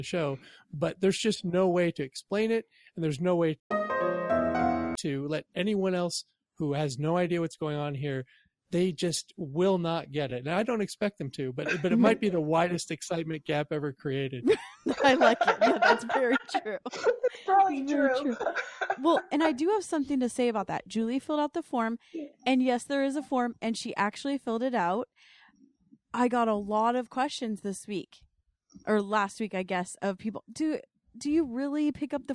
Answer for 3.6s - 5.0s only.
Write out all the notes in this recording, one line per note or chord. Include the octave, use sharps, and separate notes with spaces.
G#3 D#5
C5
F3 C#5
E2 E5
F#5
E2 F5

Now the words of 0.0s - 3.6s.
the show, but there's just no way to explain it and there's no way